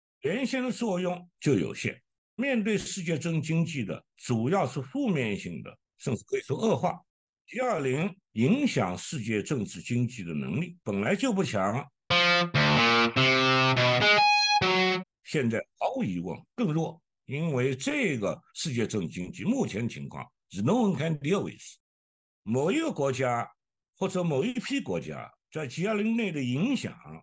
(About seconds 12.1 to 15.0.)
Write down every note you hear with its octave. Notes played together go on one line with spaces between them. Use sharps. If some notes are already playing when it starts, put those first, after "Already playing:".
F3
D2
A#2
C3
B2
G#3
G#5
F#3